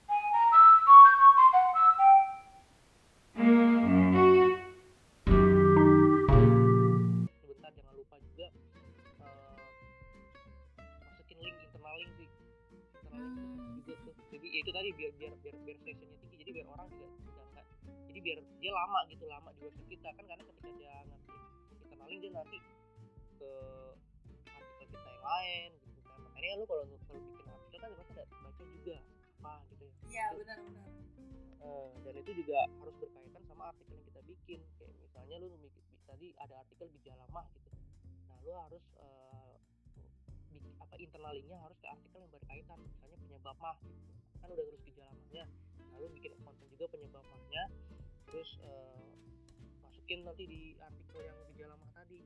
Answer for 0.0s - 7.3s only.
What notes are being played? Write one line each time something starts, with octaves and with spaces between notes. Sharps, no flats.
G#5
A#5
E6
C#6
G6
C#6
C6
F#5
E6
G5
G#3 A#3
F#2
F#4
F#2 D#3 G4
D#4
A#2 C#3 F3 G4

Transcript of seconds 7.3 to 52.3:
sebentar jangan lupa juga eh, masukin link internal link sih. Internal link Hmm. juga tuh. Jadi ya itu tadi biar biar biar biar sessionnya tinggi jadi biar orang juga juga nggak jadi biar dia lama gitu lama di website kita. Kan karena ketika dia ngerti internal link dia nanti ke artikel kita yang lain gitu kan. Makanya lu kalau kalau bikin artikel kan pasti ada baca juga apa gitu ya. Iya benar-benar Eh, dan itu juga harus berkaitan sama artikel yang kita bikin. Kayak misalnya lu tadi ada artikel gejala mah gitu. Nah lu harus eh, bikin apa internal linknya harus ke artikel yang berkaitan. Misalnya penyebab mah gitu. Kan udah terus gejala mahnya. Lalu bikin konten juga penyebab mahnya. Terus eh, masukin nanti di artikel yang gejala mah tadi.